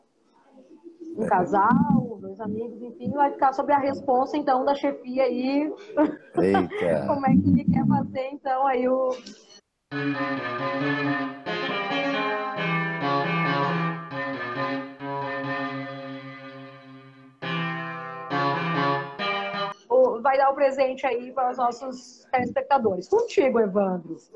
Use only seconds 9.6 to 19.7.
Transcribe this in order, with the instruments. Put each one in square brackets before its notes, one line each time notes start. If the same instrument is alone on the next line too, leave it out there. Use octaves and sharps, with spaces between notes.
[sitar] C#3
C3
A#2
C3
C#3
C3
F3 G#3
C4
G3 A#3
A#3 C#4
C#4
G#3 C4
E3 G3
C#3 F3
E3 G3
C#3 F3
F3
C3 E3
C3
A#2
C3
C#3
C3
C3
C3 E3
C#3 F3
C3 E3
C#3 F3
G3 A#3
G3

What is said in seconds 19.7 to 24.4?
vai dar o presente aí para os nossos telespectadores. Contigo, Evandro.